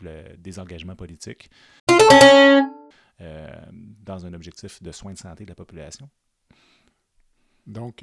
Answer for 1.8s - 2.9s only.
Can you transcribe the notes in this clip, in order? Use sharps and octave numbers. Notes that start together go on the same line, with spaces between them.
F4
A4
C#4
C#4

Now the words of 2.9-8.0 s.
euh, dans un objectif de soins de santé de la population? Donc,